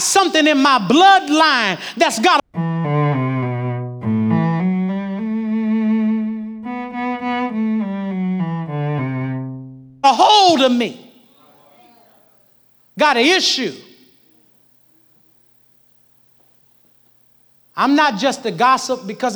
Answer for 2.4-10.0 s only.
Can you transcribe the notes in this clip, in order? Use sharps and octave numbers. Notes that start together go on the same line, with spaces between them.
E3
D3
C3
B2
A2
E3
F#3
G3
A3
B3
B3
B3
A3
G3
F#3
E3
D3
C3